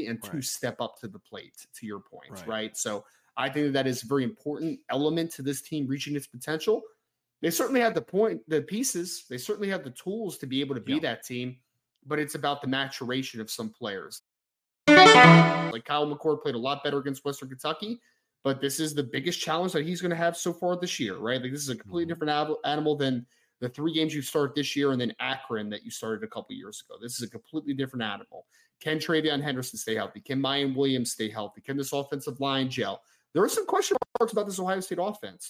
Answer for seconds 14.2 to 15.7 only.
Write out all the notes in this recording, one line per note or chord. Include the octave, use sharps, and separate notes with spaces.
D4
F#4
A4
B3
E3